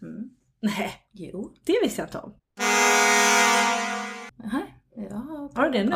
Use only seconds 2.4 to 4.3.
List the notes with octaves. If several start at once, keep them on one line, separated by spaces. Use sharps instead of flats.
G#3 A#3 B3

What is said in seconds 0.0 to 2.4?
Mm. Nej, Jo. det visste jag inte om.